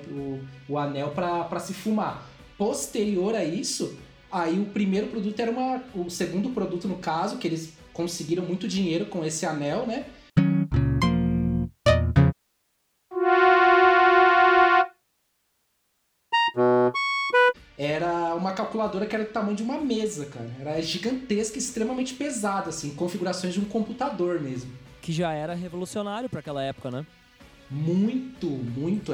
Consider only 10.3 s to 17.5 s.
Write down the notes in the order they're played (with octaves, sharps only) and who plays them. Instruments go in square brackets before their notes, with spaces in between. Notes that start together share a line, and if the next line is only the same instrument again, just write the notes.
[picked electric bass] D#3 F#3 C#4
C#2 A#2 C#3
[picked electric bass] E1 F3 A#3 [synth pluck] C6
[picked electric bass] E2 A#2 [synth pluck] D5 D#5
[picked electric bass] E2 F3 [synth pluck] C#3
[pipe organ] F4 F#4
[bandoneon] A#5
B2
C#6
B4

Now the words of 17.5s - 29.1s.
Era uma calculadora que era do tamanho de uma mesa, cara. Era gigantesca, extremamente pesada, assim, configurações de um computador mesmo. Que já era revolucionário para aquela época, né? Muito, muito.